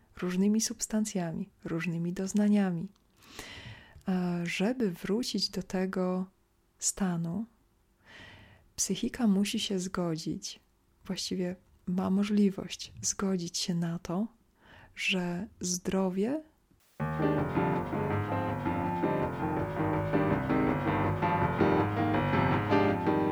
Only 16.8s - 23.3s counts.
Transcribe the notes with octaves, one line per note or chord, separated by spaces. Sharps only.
D#2
D#3 G#3 D4 G4
F1
F2 D3 G3
G1
G2 D3 G#3
G#2
F3 C4
G1
F2 D3 F3
F2
D3 G3 C4 D#4
F1
F2 D#3
G#1
G2 D#3
G#1
G2 D#3 G3 D4
C2
C3 D#3 G#3
G1
G2 D#3
G#1
G2 F3
F1
F2 D#3 G3
G#2
D#3 A#3
G1
F2 C3
G#2
F3 G#3 D4 G4
F2
D#3 G3